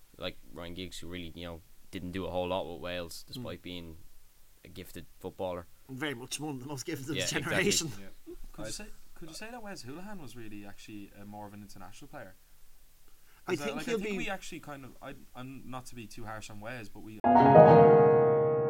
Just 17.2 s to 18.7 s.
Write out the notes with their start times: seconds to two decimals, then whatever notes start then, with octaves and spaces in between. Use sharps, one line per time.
17.24 B3 F5 G#5
17.35 F#5 A#5
17.40 C#3
17.45 F5 G#5
17.55 D#3 D#5 F#5
17.65 F5 G#5
17.71 D#3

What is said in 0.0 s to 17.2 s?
like Ryan Giggs, who really you know didn't do a whole lot with Wales despite being a gifted footballer. very much one of the most gifted of Yeah, his exactly. generation. Yeah. Could I- you say could you say that Wes Hoolahan was really actually uh, more of an international player? I 'Cause, uh, think like, he'll I think be. we actually kind of I I'm not to be too harsh on Wes, but we